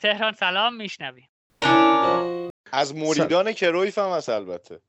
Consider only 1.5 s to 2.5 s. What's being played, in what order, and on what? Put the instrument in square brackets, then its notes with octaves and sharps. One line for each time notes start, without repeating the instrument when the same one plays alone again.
[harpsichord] D3 E4 [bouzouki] C#4 D4 A#4
[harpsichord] F3 F#4 D#5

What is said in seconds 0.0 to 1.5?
تهران سلام میشنویم